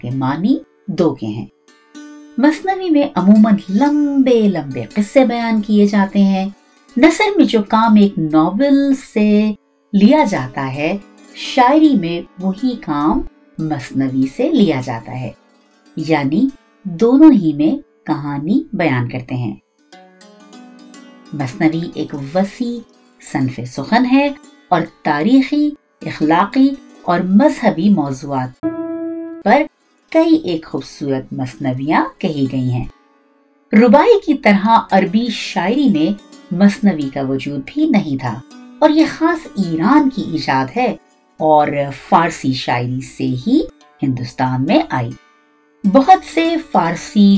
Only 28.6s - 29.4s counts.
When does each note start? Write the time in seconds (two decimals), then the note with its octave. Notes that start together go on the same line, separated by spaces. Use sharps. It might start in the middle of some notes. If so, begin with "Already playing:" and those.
28.63 E4